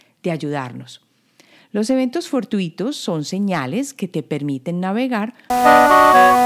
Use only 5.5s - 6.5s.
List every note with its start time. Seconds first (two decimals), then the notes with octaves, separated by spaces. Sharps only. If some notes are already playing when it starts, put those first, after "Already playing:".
Already playing: B3
5.65 D4 D#5
5.90 F#4 D#5
6.14 B3 C#5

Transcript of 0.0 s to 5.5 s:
de ayudarnos. Los eventos fortuitos son señales que te permiten navegar